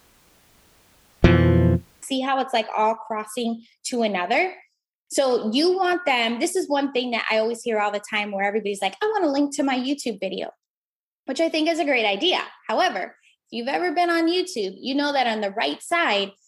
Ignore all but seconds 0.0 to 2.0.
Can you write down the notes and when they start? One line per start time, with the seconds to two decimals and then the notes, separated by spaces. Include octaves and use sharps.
1.24 F2 B2 E3 F3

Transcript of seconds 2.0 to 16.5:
See how it's like all crossing to another? So you want them. This is one thing that I always hear all the time where everybody's like, I want to link to my YouTube video, which I think is a great idea. However, if you've ever been on YouTube, you know that on the right side,